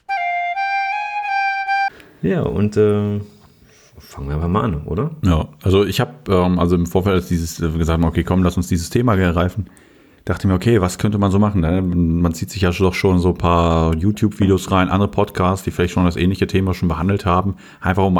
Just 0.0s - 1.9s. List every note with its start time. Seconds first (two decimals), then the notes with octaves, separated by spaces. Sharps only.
0.09 G5
0.17 F5
0.55 G5
0.92 G#5
1.22 G#5
1.28 G5
1.67 G5